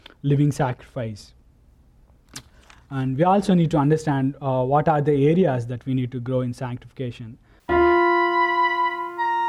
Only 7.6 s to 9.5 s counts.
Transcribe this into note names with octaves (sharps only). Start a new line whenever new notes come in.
F4 B5
A#5